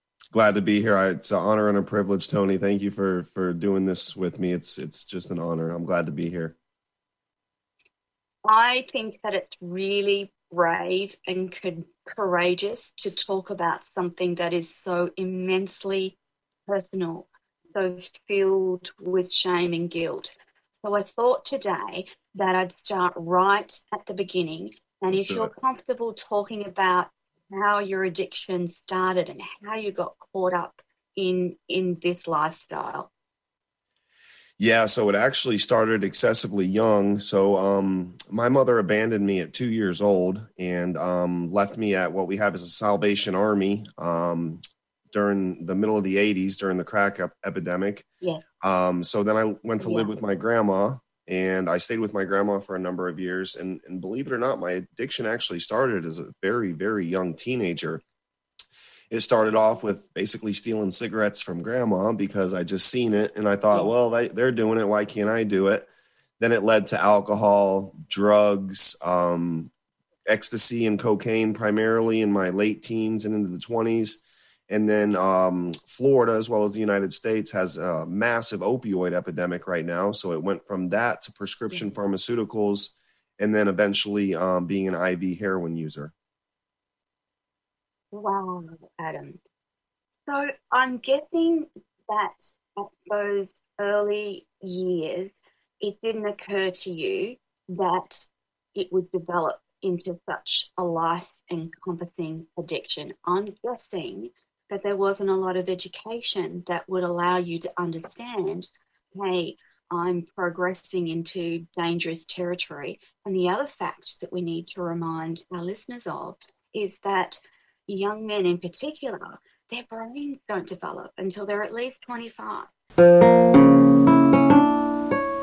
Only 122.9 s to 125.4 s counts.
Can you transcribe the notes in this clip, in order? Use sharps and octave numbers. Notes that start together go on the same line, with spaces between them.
F3
A#3
C#3
E4
C#4
D4
C#5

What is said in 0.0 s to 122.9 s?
glad to be here. I, it's an honor and a privilege, Toni. Thank you for for doing this with me. It's it's just an honor. I'm glad to be here. I think that it's really brave and courageous to talk about something that is so immensely personal, so filled with shame and guilt. So I thought today that I'd start right at the beginning. And if you're comfortable talking about how your addiction started and how you got caught up in in this lifestyle. Yeah, so it actually started excessively young. So um, my mother abandoned me at two years old and um, left me at what we have as a Salvation Army um, during the middle of the 80s during the crack ep- epidemic. Yeah. Um, so then I went to yeah. live with my grandma and I stayed with my grandma for a number of years. And, and believe it or not, my addiction actually started as a very, very young teenager. It started off with basically stealing cigarettes from grandma because I just seen it and I thought, well, they, they're doing it. Why can't I do it? Then it led to alcohol, drugs, um, ecstasy, and cocaine primarily in my late teens and into the 20s. And then um, Florida, as well as the United States, has a massive opioid epidemic right now. So it went from that to prescription mm-hmm. pharmaceuticals, and then eventually um, being an IV heroin user. Wow, Adam. So I'm guessing that at those early years, it didn't occur to you that it would develop into such a life encompassing addiction. I'm guessing that there wasn't a lot of education that would allow you to understand hey, I'm progressing into dangerous territory. And the other fact that we need to remind our listeners of is that young men in particular, their brains don't develop until they're at least 25.